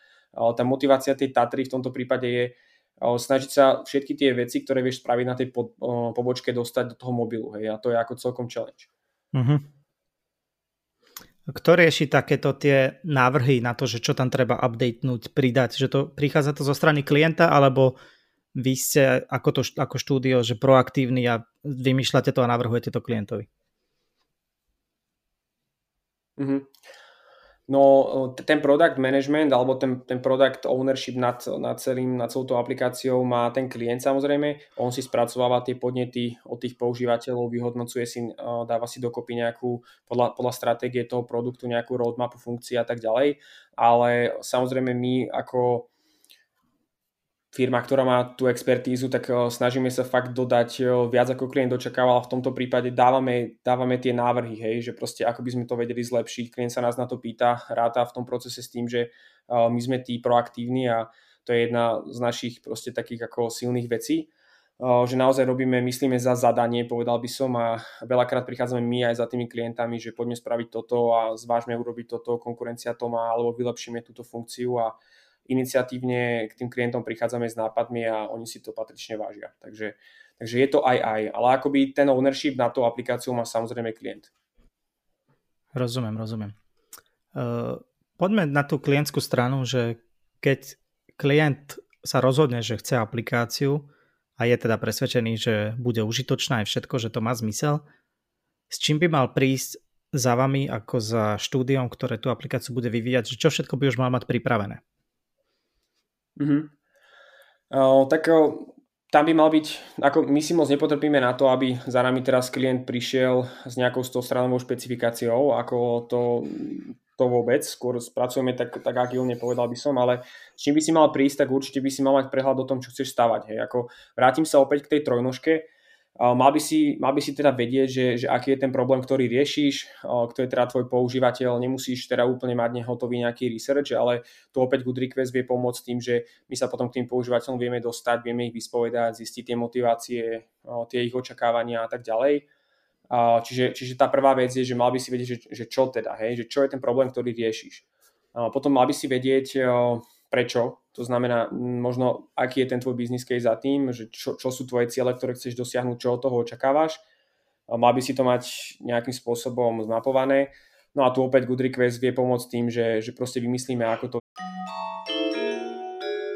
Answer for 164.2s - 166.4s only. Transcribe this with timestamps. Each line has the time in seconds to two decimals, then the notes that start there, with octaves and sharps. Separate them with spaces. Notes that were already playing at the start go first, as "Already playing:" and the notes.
164.36 F#3 F#5 D#6
164.66 E5 A5 A#5 C#6
165.06 D#4 E4 A4 C5 E5
165.32 A#3 F4 G#4 A#4 E5
165.47 F#4 F#5
166.01 F4 F#4 G#4 D5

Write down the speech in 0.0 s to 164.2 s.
a tá motivácia tej Tatry v tomto prípade je snažiť sa všetky tie veci, ktoré vieš spraviť na tej pobočke, dostať do toho mobilu. Hej, a to je ako celkom challenge. Uh-huh. Kto rieši takéto tie návrhy na to, že čo tam treba updatenúť, pridať? Že to prichádza to zo strany klienta, alebo vy ste ako, to, ako štúdio, že proaktívni a vymýšľate to a navrhujete to klientovi? Mm-hmm. No ten product management alebo ten, ten product ownership nad, nad, celým, nad celou tou aplikáciou má ten klient samozrejme. On si spracováva tie podnety od tých používateľov, vyhodnocuje si, dáva si dokopy nejakú podľa, podľa stratégie toho produktu nejakú roadmapu funkcií a tak ďalej. Ale samozrejme my ako firma, ktorá má tú expertízu, tak eh, snažíme sa fakt dodať eh, viac ako klient očakával v tomto prípade dávame, dávame tie návrhy, hej, že proste ako by sme to vedeli zlepšiť. Klient sa nás na to pýta, ráta v tom procese s tým, že eh, my sme tí proaktívni a to je jedna z našich proste takých ako silných vecí, že naozaj robíme, myslíme za zadanie, povedal by som a veľakrát prichádzame my aj za tými klientami, že poďme spraviť toto a zvážme urobiť toto, konkurencia to má, alebo vylepšíme túto funkciu a iniciatívne k tým klientom prichádzame s nápadmi a oni si to patrične vážia. Takže, takže je to aj aj, ale akoby ten ownership na tú aplikáciu má samozrejme klient. Rozumiem, rozumiem. Uh, poďme na tú klientskú stranu, že keď klient sa rozhodne, že chce aplikáciu a je teda presvedčený, že bude užitočná aj všetko, že to má zmysel, s čím by mal prísť za vami ako za štúdiom, ktoré tú aplikáciu bude vyvíjať, že čo všetko by už mal mať pripravené? Mm-hmm. Uh, tak uh, tam by mal byť, ako my si moc nepotrpíme na to, aby za nami teraz klient prišiel s nejakou stostranovou špecifikáciou, ako to, to vôbec, skôr spracujeme tak, tak agilne, povedal by som, ale s čím by si mal prísť, tak určite by si mal mať prehľad o tom, čo chceš stavať. Hej. Ako, vrátim sa opäť k tej trojnožke, Mal by, si, mal by si teda vedieť, že, že aký je ten problém, ktorý riešiš, kto je teda tvoj používateľ, nemusíš teda úplne mať nehotový nejaký research, ale tu opäť Good Request vie pomôcť tým, že my sa potom k tým používateľom vieme dostať, vieme ich vyspovedať, zistiť tie motivácie, tie ich očakávania a tak ďalej. Čiže, čiže tá prvá vec je, že mal by si vedieť, že, že čo teda, hej, že čo je ten problém, ktorý riešiš. Potom mal by si vedieť, prečo, to znamená možno aký je ten tvoj business case za tým, že čo, čo sú tvoje ciele, ktoré chceš dosiahnuť, čo od toho očakávaš. Mal by si to mať nejakým spôsobom zmapované. No a tu opäť Good Request vie pomôcť tým, že, že proste vymyslíme, ako to